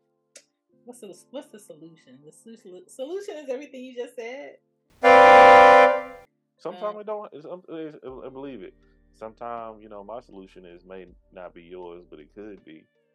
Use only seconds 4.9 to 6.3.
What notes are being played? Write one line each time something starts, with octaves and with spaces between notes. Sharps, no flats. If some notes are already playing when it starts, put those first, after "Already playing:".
C4 B4 D5 F5 G5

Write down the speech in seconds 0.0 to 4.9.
what's the what's the solution? The solu- solution is everything you just said.